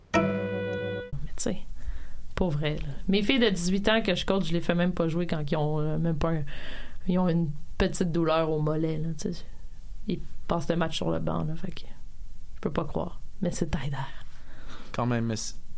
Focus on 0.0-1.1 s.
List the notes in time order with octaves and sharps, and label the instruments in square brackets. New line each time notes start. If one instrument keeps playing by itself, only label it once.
[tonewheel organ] G#2 F#3 [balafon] G3 [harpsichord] E4 A#5 [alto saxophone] B4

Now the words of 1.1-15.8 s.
Mais tu sais, pas vrai. Mes filles de 18 ans que je coach, je les fais même pas jouer quand ils ont euh, même pas ils ont une petite douleur au mollet. Là, passent le match sur le banc. Là, fait que je peux pas croire. Mais c'est Tyler. Quand même, mais si- tu